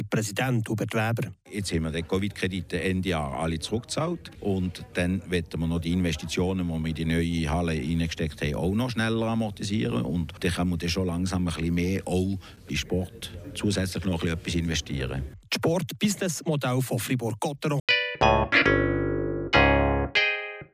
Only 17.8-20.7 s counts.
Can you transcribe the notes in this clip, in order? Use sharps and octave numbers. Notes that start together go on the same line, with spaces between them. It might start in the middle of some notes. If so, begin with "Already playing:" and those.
B4 D5
C#2 A2 G#5
C#4 D4 E4 F4 A#4 B4
G1 C#4
C#2 G#2 C#4 G#4 F#5
G#4 C5 D#5 G5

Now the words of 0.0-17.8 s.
der Präsident Hubert Weber. Jetzt haben wir den Covid-Kredite Ende Jahr alle zurückgezahlt und dann werden wir noch die Investitionen, die wir in die neue Halle reingesteckt haben, auch noch schneller amortisieren und dann kann man dann schon langsam ein bisschen mehr auch in Sport zusätzlich noch etwas investieren. Sport-Business-Modell von Fribourg-Gotteron